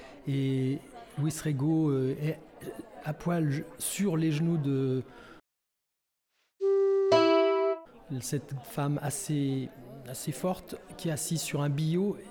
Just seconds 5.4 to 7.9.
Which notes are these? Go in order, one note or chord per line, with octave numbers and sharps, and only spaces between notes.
G4
E4